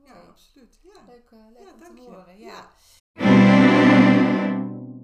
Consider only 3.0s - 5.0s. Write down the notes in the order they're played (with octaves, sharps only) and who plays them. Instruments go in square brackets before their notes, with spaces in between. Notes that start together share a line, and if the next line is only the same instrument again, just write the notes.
[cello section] B2 G3 C4 D4 E4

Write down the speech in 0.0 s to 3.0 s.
Ja, absoluut. Ja. Leuk, leuk om te horen. Ja.